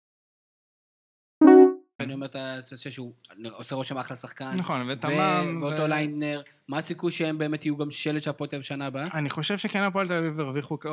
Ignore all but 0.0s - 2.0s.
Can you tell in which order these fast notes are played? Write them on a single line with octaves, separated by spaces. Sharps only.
D#4 C#4 F#4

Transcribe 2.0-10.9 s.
שאני אומר את ה... שהוא עושה רושם אחלה שחקן. נכון, ותמם, ואותו לייטנר, מה הסיכוי שהם באמת יהיו גם שלד של הפועל תל אביב שנה הבאה? אני חושב שכן הפועל תל אביב הרוויחו